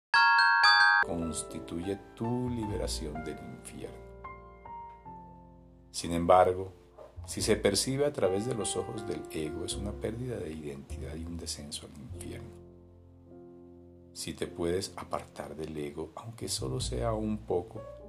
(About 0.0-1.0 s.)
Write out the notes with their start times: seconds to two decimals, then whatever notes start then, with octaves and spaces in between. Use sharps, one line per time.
0.14 A#5 C#6 F6 G#6
0.39 G6
0.63 G#5 D#6 G6 G#6
0.80 G6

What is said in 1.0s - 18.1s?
constituye tu liberación del infierno. Sin embargo, si se percibe a través de los ojos del ego, es una pérdida de identidad y un descenso al infierno. Si te puedes apartar del ego, aunque solo sea un poco,